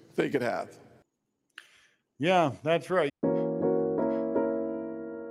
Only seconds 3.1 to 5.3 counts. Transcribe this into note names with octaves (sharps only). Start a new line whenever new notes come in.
E3 A#3 C#4 F#4 A#4
E3 A#3 C#4 F#4 A#4
A#3 C#4 E4 A#4
A#3 C#4 E4 A#4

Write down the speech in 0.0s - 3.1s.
they could have. Yeah, that's right.